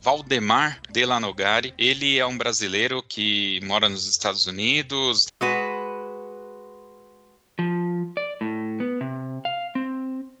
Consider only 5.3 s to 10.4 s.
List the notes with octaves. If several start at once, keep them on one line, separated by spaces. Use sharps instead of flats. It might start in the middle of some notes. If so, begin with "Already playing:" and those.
G#3 F#4 B4
F3
D5
A2
B3
C3
F5
C4